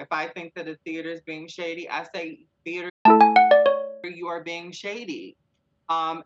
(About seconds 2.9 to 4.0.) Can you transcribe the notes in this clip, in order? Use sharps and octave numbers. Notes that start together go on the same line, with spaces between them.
A3 E4 A4 A5
G#5
F#5
D5
C#5